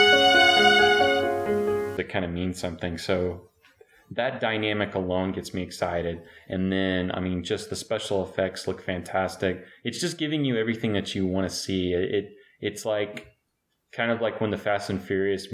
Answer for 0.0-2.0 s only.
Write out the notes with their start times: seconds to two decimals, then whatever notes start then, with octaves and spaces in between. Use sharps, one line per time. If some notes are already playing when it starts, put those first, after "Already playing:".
Already playing: G#3 G#4 F#5
0.13 C#4
0.34 F4
0.56 G#3
0.79 G#4
1.01 C#4
1.23 F4
1.46 G#3
1.67 G#4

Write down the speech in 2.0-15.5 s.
that kind of mean something. So that dynamic alone gets me excited. And then, I mean, just the special effects look fantastic. It's just giving you everything that you want to see. It, it it's like kind of like when the Fast and Furious